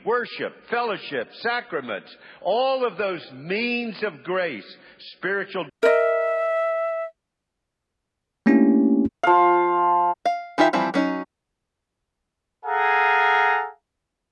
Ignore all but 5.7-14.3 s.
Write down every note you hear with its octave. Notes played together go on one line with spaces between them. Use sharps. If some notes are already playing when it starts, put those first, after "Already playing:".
A#4 D#5 E5
A3 A#3 C#4 D4 E4 G4
F3 F5
F5
E3 D#4 F4 G4 E5
E3 F3 G3 C4 E4
F#3 C#4 D#4
G#4 A4 F5 F#5 G#5 A#5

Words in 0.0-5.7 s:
worship, fellowship, sacraments, all of those means of grace, spiritual